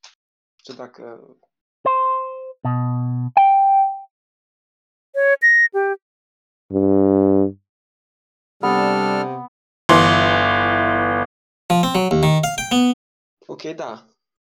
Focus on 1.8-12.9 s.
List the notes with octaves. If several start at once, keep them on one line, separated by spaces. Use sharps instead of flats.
C5
B2
G5
C#5
A#6
G4
G2
C3 G3 B3 D4 A4 F6
G1 E3 C6
F3
C4
F#3
D#2
D#3
F5
G5
B3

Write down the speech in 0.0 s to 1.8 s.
știu dacă...